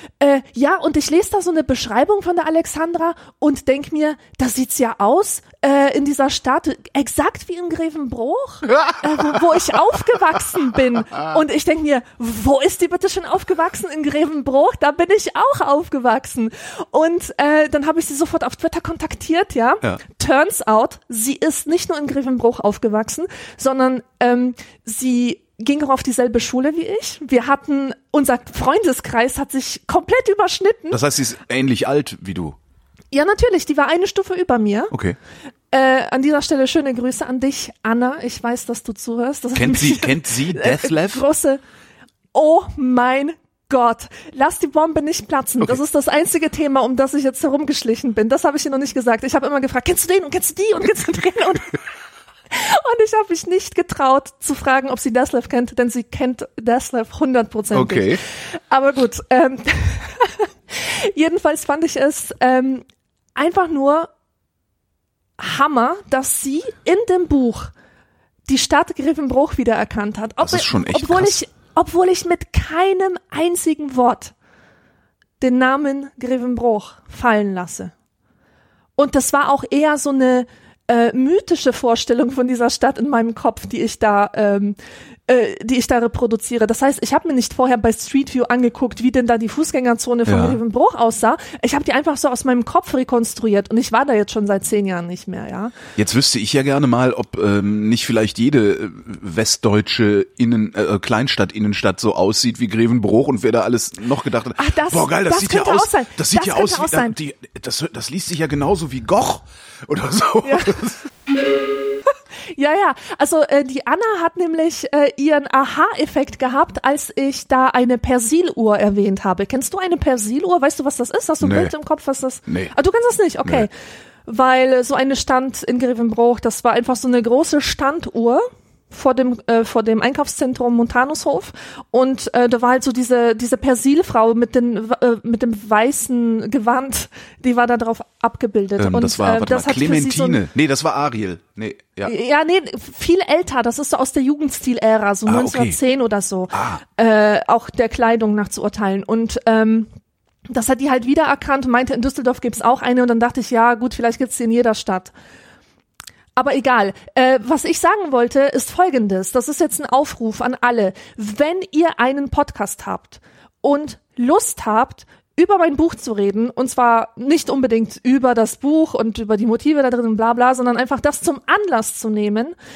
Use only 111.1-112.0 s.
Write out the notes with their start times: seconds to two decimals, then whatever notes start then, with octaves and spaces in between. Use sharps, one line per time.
111.27 C#4
111.35 C#5
111.44 G#4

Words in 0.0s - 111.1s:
äh, ja, und ich lese da so eine Beschreibung von der Alexandra und denk mir, da sieht's ja aus äh, in dieser Stadt, exakt wie in Grevenbruch, äh, wo, wo ich aufgewachsen bin. Und ich denk mir, wo ist die bitte schon aufgewachsen? In Grevenbruch? Da bin ich auch aufgewachsen. Und äh, dann habe ich sie sofort auf Twitter kontaktiert, ja. Ja. Turns out, sie ist nicht nur in Grevenbruch aufgewachsen, sondern ähm, sie ging auch auf dieselbe Schule wie ich. Wir hatten, unser Freundeskreis hat sich komplett überschnitten. Das heißt, sie ist ähnlich alt wie du. Ja, natürlich, die war eine Stufe über mir. Okay. Äh, an dieser Stelle schöne Grüße an dich, Anna. Ich weiß, dass du zuhörst. Das Kennt sie, kennt sie Deathlev? Große. Oh mein Gott, lass die Bombe nicht platzen. Das Okay. ist das einzige Thema, um das ich jetzt herumgeschlichen bin. Das habe ich ihr noch nicht gesagt. Ich habe immer gefragt, kennst du den und kennst du die und kennst du den und und ich habe mich nicht getraut zu fragen, ob sie Deslev kennt, denn sie kennt Deslev hundertprozentig. Okay. Aber gut, ähm, jedenfalls fand ich es ähm, einfach nur Hammer, dass sie in dem Buch die Stadt Grevenbruch wiedererkannt hat. Das ist schon echt obwohl krass. ich, obwohl ich mit keinem einzigen Wort den Namen Grevenbruch fallen lasse. Und das war auch eher so eine äh, mythische Vorstellung von dieser Stadt in meinem Kopf, die ich da, ähm, äh, die ich da reproduziere. Das heißt, ich habe mir nicht vorher bei Street View angeguckt, wie denn da die Fußgängerzone von Ja. Grevenbruch aussah. Ich habe die einfach so aus meinem Kopf rekonstruiert und ich war da jetzt schon seit zehn Jahren nicht mehr, ja. Jetzt wüsste ich ja gerne mal, ob ähm, nicht vielleicht jede äh, westdeutsche Innen, äh, Kleinstadt, Innenstadt so aussieht wie Grevenbruch und wer da alles noch gedacht hat. Ach, das- Boah, geil, das, das sieht ja aus. Das sieht ja aus wie sein. die, das, das liest sich ja genauso wie Goch oder so. Ja.